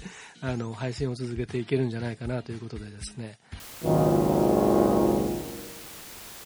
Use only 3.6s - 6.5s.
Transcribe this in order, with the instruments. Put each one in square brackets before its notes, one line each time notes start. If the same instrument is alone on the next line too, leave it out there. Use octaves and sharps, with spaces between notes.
[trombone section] G#1 C#2 A#2 D#3 F#3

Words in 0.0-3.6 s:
あの、配信を続けていけるんじゃないかなということでですね、